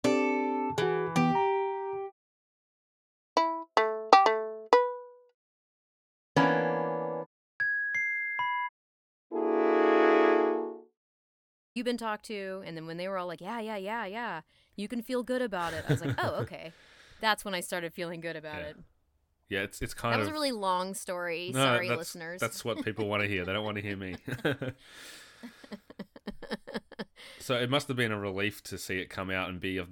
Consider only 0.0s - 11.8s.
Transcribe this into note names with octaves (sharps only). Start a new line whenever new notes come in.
C4 D4 G4 A4 D5
E3 F#4 G#4
E3 B3 G4
A#5
E4
A3
G4
A3
B4
E3 A#3 B3 C#4 D4
G#6
C7
B5
A#3 D4 E4 F#4 G#4 A4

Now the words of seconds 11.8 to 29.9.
you been talked to? And then when they were all like, yeah, yeah, yeah, yeah, you can feel good about it. I was like, oh, okay. That's when I started feeling good about Yeah. it. Yeah, it's it's kind That of was a really long story. No, Sorry, that's, listeners. That's what people want to hear. They don't want to hear me. so it must have been a relief to see it come out and be of